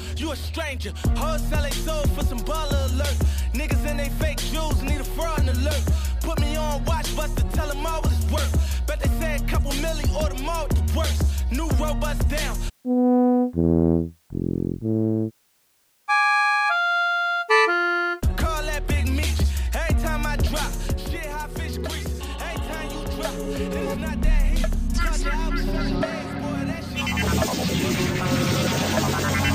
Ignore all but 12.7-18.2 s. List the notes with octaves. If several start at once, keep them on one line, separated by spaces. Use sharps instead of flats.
B3
E2
F1
A2
G#5 D6
F5
A4 A5 B5 D6
F4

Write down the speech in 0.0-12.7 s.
You a stranger. Hoes sell they soul for some baller alert. Niggas in they fake jewels need a fraud alert. Put me on watch bust to tell them all what it's worth. Bet they say a couple milli or the more the worst. New robots down.